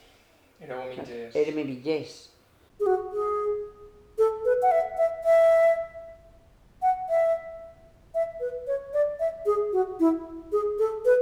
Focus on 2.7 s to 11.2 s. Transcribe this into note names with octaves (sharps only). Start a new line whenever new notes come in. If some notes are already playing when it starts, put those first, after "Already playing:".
G#4
F#4
G#4
A4
B4
F#5
E5
E5
E5
F#5
E5
E5
B4
C#5
D5
E5
G#4
F#4
E4
G#4
A4
B4